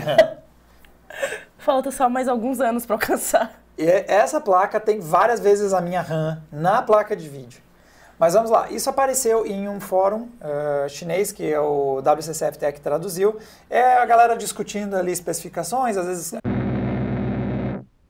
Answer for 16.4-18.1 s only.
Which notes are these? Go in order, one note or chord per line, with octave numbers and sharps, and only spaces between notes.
C2 G#2 B2